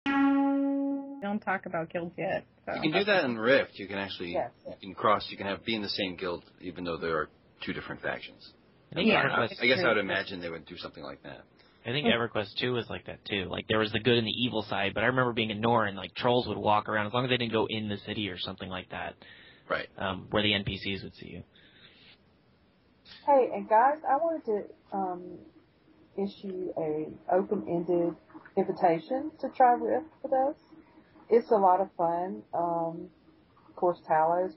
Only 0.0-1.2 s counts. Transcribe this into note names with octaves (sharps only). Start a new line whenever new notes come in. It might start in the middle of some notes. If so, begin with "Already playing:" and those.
C#4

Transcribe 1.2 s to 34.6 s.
don't talk about guilds yet. So. You can do that in Rift. You can actually Yes. you can cross. You can have be in the same guild even though there are two different factions. I Yeah. I, EverQuest I guess I would imagine they would do something like that. I think EverQuest 2 was like that too. Like there was the good and the evil side, but I remember being in Nor and like trolls would walk around as long as they didn't go in the city or something like that, Right. um, where the NPCs would see you. Hey, and guys, I wanted to um, issue a open-ended invitation to try Rift with us. It's a lot of fun. Um, of course, Talos